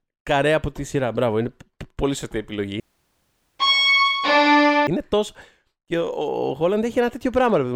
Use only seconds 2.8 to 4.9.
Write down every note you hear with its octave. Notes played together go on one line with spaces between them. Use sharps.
C#6
D4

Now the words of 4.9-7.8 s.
Είναι τόσο. Και ο, ο Χόλαντ έχει ένα τέτοιο πράγμα, ρε παιδί μου.